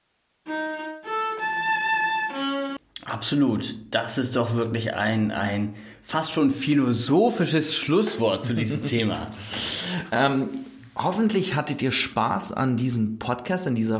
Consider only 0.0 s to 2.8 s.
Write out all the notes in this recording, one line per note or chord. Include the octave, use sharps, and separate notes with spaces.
D#4
A4
A5
C#4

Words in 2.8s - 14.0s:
Absolut. Das ist doch wirklich ein, ein fast schon philosophisches Schlusswort zu diesem Thema. Ähm, hoffentlich hattet ihr Spaß an diesem Podcast, an dieser